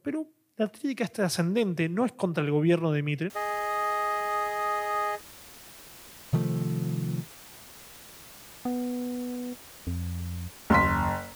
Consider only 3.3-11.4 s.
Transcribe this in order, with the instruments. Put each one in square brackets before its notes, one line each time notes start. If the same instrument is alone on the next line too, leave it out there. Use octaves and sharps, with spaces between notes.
[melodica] G#4 D#5
[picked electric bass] C3 D#3 F3 A3
[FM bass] B3
F2
[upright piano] F#1 C6 B6 [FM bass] D#2